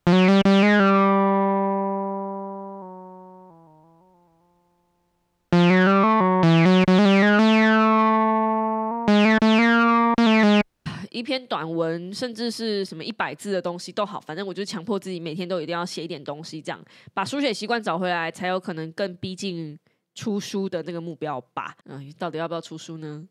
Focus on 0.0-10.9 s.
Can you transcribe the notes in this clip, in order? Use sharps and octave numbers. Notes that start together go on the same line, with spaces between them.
F3
F#3
G3
G3
G#3
G3
F#3
E3
D#3
E3
F#3
F3
E3
F3
F3
F#3
G3
A3
F#3
E3
F#3
F#3
G#3
G3
G#3
A3
A#3
G#3
A3
A3
A#3
A#3
A3
G#3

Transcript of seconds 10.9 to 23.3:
一篇短文，甚至是什么一百字的东西都好，反正我就强迫自己每天都一定要写一点东西，这样把书写习惯找回来，才有可能更逼近。出书的那个目标吧，嗯，到底要不要出书呢？